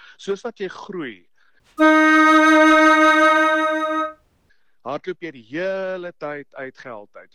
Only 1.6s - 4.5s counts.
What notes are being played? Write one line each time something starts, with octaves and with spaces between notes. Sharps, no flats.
D#4 D#6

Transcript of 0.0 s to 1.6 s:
soos wat jy groei,